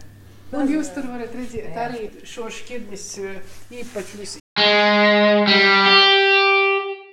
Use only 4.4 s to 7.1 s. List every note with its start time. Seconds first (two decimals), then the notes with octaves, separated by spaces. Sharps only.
4.58 G#3
5.47 G3
5.86 G4